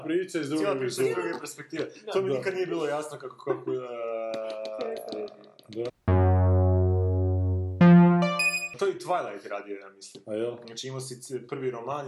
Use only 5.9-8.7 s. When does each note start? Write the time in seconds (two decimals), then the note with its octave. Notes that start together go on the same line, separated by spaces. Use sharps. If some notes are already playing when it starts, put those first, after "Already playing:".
6.08 F#2
7.81 F3
8.22 D5
8.39 D#7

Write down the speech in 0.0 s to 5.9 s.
da. priča iz druge perspektive. To mi Da. nikad nije bilo jasno kako... kako uh, Da.